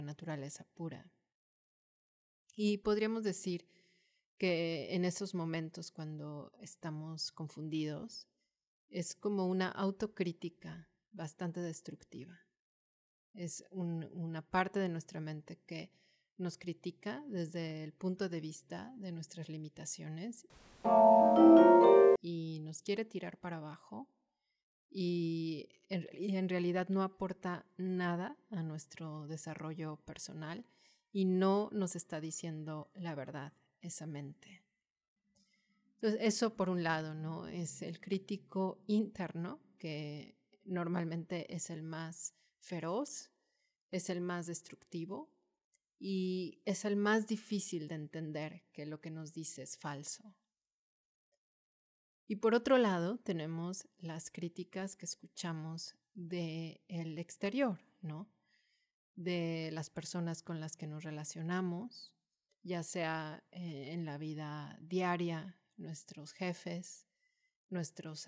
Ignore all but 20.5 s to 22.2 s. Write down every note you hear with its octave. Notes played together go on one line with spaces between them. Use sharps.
F#3 A3 A#3
D#4
C3 E4 E5 G5
F#3 F4 A#5 C#6
G4 A#4 C5 D5 G5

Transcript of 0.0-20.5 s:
naturaleza pura. Y podríamos decir que en esos momentos cuando estamos confundidos es como una autocrítica bastante destructiva. Es una parte de nuestra mente que nos critica desde el punto de vista de nuestras limitaciones